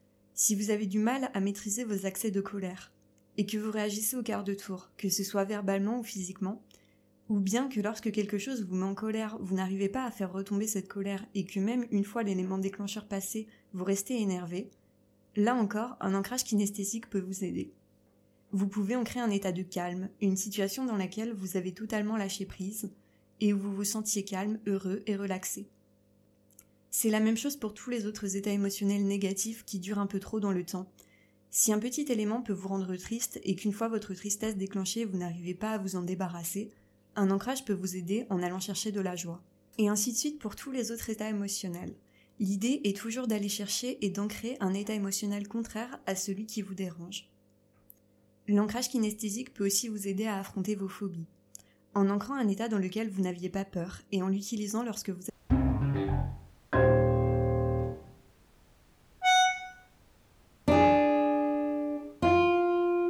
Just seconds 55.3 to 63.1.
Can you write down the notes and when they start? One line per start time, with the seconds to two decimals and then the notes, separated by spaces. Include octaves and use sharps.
55.50 C2 G2 C4 C#4
55.69 G#2
55.81 C#3
55.94 G2
56.08 F1
56.73 D#1 C5 G#6
59.24 F#5
60.68 D4 G#4
62.22 F4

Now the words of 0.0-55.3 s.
si vous avez du mal à maîtriser vos accès de colère, et que vous réagissez au quart de tour, que ce soit verbalement ou physiquement, ou bien que lorsque quelque chose vous met en colère, vous n'arrivez pas à faire retomber cette colère et que même une fois l'élément déclencheur passé, vous restez énervé, là encore, un ancrage kinesthésique peut vous aider. Vous pouvez en créer un état de calme, une situation dans laquelle vous avez totalement lâché prise, et où vous vous sentiez calme, heureux et relaxé. C'est la même chose pour tous les autres états émotionnels négatifs qui durent un peu trop dans le temps, si un petit élément peut vous rendre triste et qu'une fois votre tristesse déclenchée vous n'arrivez pas à vous en débarrasser, un ancrage peut vous aider en allant chercher de la joie. Et ainsi de suite pour tous les autres états émotionnels. L'idée est toujours d'aller chercher et d'ancrer un état émotionnel contraire à celui qui vous dérange. L'ancrage kinesthésique peut aussi vous aider à affronter vos phobies. En ancrant un état dans lequel vous n'aviez pas peur et en l'utilisant lorsque vous